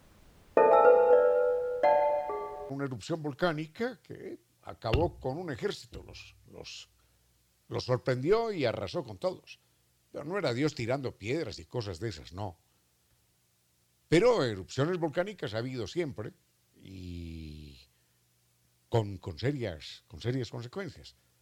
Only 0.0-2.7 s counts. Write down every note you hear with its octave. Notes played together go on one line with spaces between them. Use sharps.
A4 A#4 C5 D5 E5 A5
G#5 E6
B4
B4 D5
D5 F#5 A5
G#4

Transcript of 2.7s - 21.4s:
una erupción volcánica que acabó con un ejército, los, los, los sorprendió y arrasó con todos. Pero no era Dios tirando piedras y cosas de esas, no. Pero erupciones volcánicas ha habido siempre y con, con, serias, con serias consecuencias.